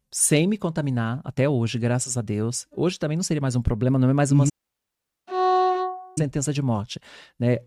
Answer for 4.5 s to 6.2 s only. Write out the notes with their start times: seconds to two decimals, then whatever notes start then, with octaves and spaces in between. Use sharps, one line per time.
5.31 F#4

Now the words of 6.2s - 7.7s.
sentença de morte. Né?